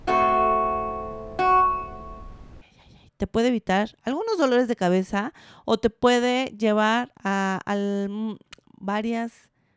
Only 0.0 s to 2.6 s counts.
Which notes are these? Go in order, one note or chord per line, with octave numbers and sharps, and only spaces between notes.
A2 A3 C4 F#4
F#4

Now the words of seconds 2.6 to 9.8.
ay, te puede evitar algunos dolores de cabeza o te puede llevar a, a varias